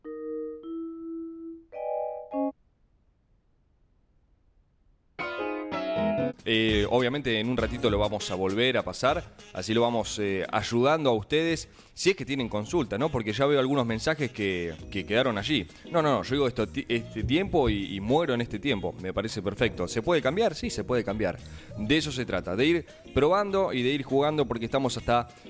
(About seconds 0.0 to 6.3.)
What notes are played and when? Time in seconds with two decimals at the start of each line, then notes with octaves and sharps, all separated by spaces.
0.05 D#4 A#4
0.63 E4
1.72 B4 D5 D#5 G5 G#5
2.31 C#4 C5 D#5 G#5
5.19 B3 F4 D5 F6 C#7
5.38 D#4 G#4 C5
5.72 F#3 C#4 E5
5.96 E2 G#3 A#4
6.18 C#3 B3 C4 E4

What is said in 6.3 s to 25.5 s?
Eh, obviamente en un ratito lo vamos a volver a pasar, así lo vamos eh, ayudando a ustedes, si es que tienen consulta, ¿no? Porque ya veo algunos mensajes que, que quedaron allí. No, no, no, yo digo esto, este tiempo y, y muero en este tiempo, me parece perfecto. ¿Se puede cambiar? Sí, se puede cambiar. De eso se trata, de ir probando y de ir jugando porque estamos hasta